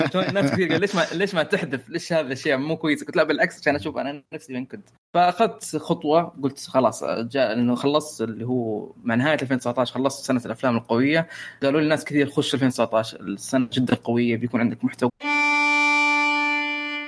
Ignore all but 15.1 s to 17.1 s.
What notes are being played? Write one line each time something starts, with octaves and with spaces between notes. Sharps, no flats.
D4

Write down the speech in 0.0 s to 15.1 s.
ناس كثير قال ليش ما ليش ما تحذف ليش هذا الشيء؟ مو كويس. قلت لا بالعكس عشان أشوف أنا نفسي وين كنت. فأخذت خطوة قلت خلاص جاء إنه خلصت اللي هو مع نهاية 2019 خلصت سنة الأفلام القوية. قالوا لي الناس كثير خش 2019 السنة جدا قوية بيكون عندك محتوى.